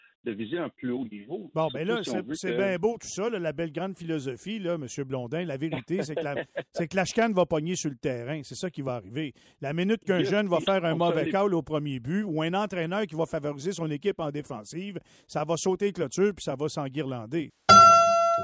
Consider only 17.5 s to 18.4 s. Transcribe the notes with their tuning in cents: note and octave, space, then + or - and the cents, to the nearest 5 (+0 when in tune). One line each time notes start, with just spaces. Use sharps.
E5 +45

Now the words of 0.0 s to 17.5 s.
de viser un plus haut niveau. Bon, ben là, c'est bien beau tout ça, la belle grande philosophie, là, M. Blondin. La vérité, c'est que la, c'est que va pogner sur le terrain. C'est ça qui va arriver. La minute qu'un jeune va faire un mauvais call au premier but ou un entraîneur qui va favoriser son équipe en défensive, ça va sauter clôture puis ça va s'enguirlander.